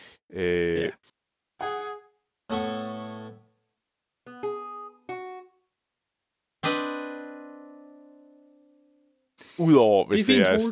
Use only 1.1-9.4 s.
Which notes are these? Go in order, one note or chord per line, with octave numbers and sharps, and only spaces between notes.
G#4 F#5
A2 B3 A4 C#6
B3
G#4
F#4
C4 D4 B4 D#5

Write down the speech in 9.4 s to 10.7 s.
Udover hvis Det er fint, det er.